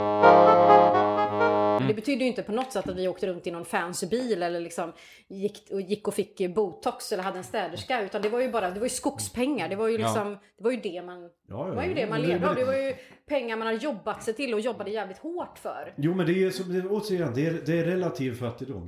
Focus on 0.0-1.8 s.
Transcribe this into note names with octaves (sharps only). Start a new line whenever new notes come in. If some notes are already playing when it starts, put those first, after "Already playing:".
Already playing: G#2
F3 A#4
A4
G#2
G#4
G#2 F#4
G#4
G#2
A#4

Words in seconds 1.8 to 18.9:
Men det betyder ju inte på något sätt att vi åkte runt i någon fancy bil eller liksom gick och, gick och fick botox eller hade en städerska. Utan det var ju bara, det var ju skogspengar. Det var ju liksom, det var ju det man, Ja, ja, det var ju det man levde av. Det det- var ju pengar man hade jobbat sig till och jobbade jävligt hårt för. Jo men det är som, det, återigen, det är, det är relativ fattigdom.